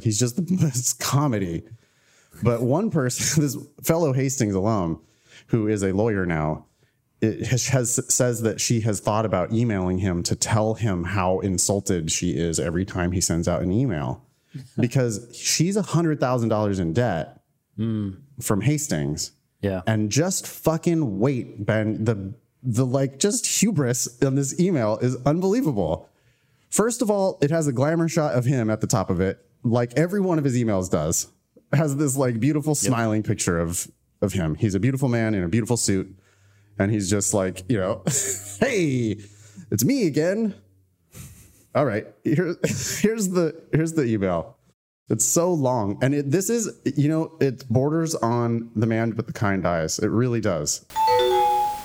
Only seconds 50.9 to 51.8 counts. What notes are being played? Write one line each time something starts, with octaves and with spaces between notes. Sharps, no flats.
A5
B4
F#4
G#5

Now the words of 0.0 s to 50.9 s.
he's just the best comedy. But one person, this fellow Hastings alum, who is a lawyer now, it has, has says that she has thought about emailing him to tell him how insulted she is every time he sends out an email, because she's a hundred thousand dollars in debt hmm. from Hastings, Yeah. and just fucking wait, Ben. The the like just hubris in this email is unbelievable. First of all, it has a glamour shot of him at the top of it, like every one of his emails does. Has this like beautiful smiling picture of of him. He's a beautiful man in a beautiful suit, and he's just like, you know, hey, it's me again. All right, here, here's the here's the email. It's so long, and it, this is you know it borders on the man with the kind eyes. It really does.